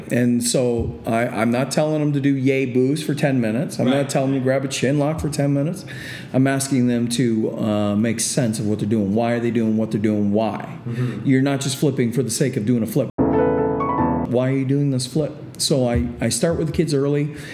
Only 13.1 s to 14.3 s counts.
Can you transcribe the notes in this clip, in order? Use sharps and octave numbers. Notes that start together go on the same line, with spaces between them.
E1 E2 C#3 E3 A4
A4
B4
A4
C#6
B5
E1 E2 C#3 E3 A5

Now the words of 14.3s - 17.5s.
Why are you doing this flip? So I, I start with the kids early.